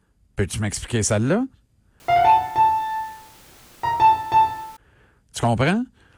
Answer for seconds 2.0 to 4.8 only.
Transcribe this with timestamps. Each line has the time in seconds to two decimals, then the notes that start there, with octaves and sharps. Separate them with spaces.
2.08 F5
2.16 F#5
2.25 A5
2.56 A5
3.83 A#5
4.00 A5
4.32 A5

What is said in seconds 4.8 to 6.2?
Tu comprends?